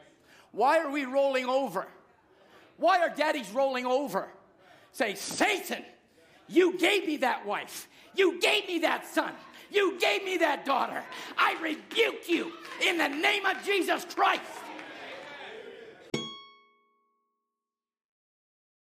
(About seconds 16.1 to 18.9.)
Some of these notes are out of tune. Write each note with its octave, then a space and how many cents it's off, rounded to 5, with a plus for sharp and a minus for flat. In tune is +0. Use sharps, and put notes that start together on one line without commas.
C#6 -5